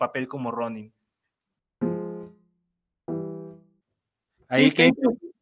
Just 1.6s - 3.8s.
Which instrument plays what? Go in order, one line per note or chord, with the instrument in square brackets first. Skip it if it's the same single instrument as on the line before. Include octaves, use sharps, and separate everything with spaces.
[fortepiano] F3 G#3
E3 G3